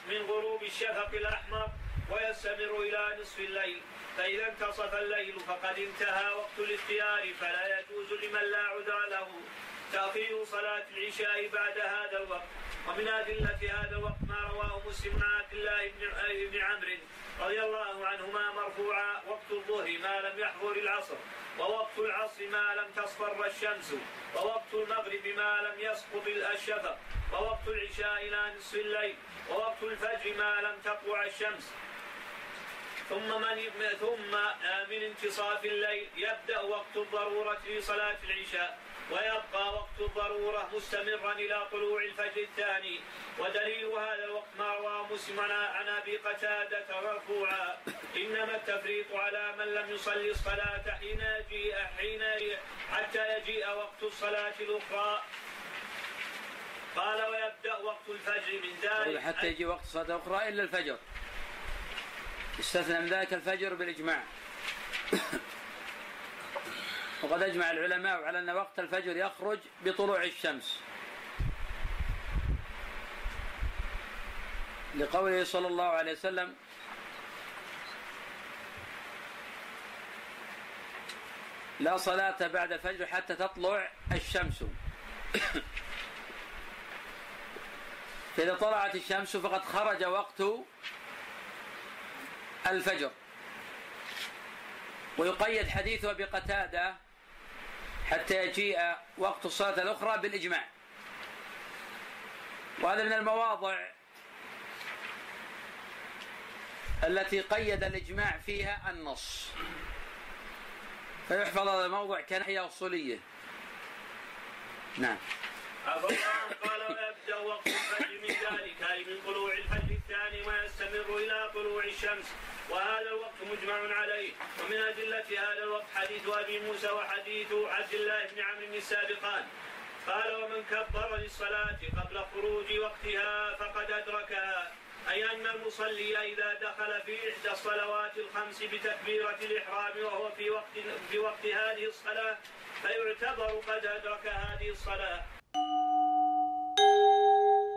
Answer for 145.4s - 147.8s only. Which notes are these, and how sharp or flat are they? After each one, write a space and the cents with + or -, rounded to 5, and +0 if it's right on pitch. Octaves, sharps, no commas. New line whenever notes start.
D#4 -45 F#5 +0
G#4 -15 G5 +0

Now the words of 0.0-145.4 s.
من غروب الشفق الأحمر. ويستمر إلى نصف الليل فإذا انتصف الليل فقد انتهى وقت الاختيار فلا يجوز لمن لا عذر له. تأخير صلاة العشاء بعد هذا الوقت. ومن أدلة هذا الوقت ما رواه مسلم عن عبد الله بن عمرو رضي الله عنهما مرفوعا وقت الظهر ما لم يحضر العصر ووقت العصر ما لم تصفر الشمس ووقت المغرب ما لم يسقط الشفق ووقت العشاء إلى نصف الليل ووقت الفجر ما لم تطلع الشمس. ثم من ثم من انتصاف الليل. يبدأ وقت الضرورة لصلاة العشاء ويبقى وقت الضرورة مستمرا إلى طلوع الفجر الثاني. ودليل هذا الوقت ما رواه مسلم عن أبي قتادة مرفوعا إنما التفريط على من لم يصلي الصلاة حين يجيء حين حتى يجيء وقت الصلاة الأخرى. قال ويبدأ وقت الفجر من ذلك حتى يجي وقت الصلاة الأخرى إلا الفجر. استثنى من ذلك الفجر بالإجماع. وقد أجمع العلماء على أن وقت الفجر يخرج بطلوع الشمس. لقوله صلى الله عليه وسلم لا صلاة بعد الفجر حتى تطلع الشمس. فإذا طلعت الشمس فقد خرج وقت الفجر. ويقيد حديثه بقتادة حتى يجيء وقت الصلاة الأخرى بالإجماع. وهذا من المواضع التي قيد الإجماع فيها النص. فيحفظ هذا الموضع كناحية أصولية. نعم. قال ويبدأ وقت الفجر من ذلك أي من طلوع الفجر الثاني ويستمر إلى طلوع الشمس. وهذا الوقت مجمع عليه. ومن أدلة هذا الوقت حديث أبي موسى وحديث عبد الله بن عمرو السابقان. قال ومن كبر للصلاة قبل خروج وقتها فقد أدركها. أي أن المصلي إذا دخل في إحدى الصلوات الخمس بتكبيرة الإحرام وهو في وقت في وقت هذه الصلاة فيعتبر قد أدرك هذه الصلاة.